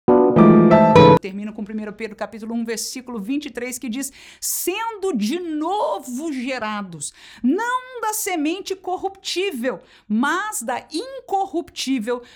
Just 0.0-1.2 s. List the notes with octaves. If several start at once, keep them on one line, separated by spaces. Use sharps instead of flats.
B3 D4 F4 F#4
E3 F3 G#3 A3 D#4 D6
C5 E5 A5
G#2 C#3 E3 A4 B4